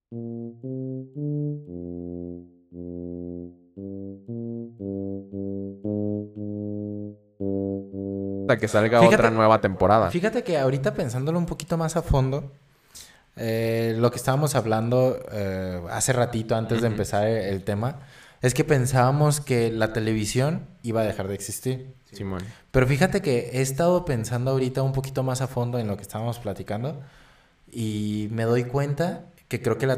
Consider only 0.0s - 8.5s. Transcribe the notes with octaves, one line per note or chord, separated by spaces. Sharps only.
A#2
C3
D3
F2
F2
G2
A#2
G2
G2
G#2
G#2
G2
G2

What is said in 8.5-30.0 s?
a que salga Fíjate- otra nueva temporada. Fíjate que ahorita pensándolo un poquito más a fondo, eh, lo que estábamos hablando eh, hace ratito antes de empezar el, el tema, es que pensábamos que la televisión iba a dejar de existir. Simón. Pero fíjate que he estado pensando ahorita un poquito más a fondo en lo que estábamos platicando y me doy cuenta que creo que la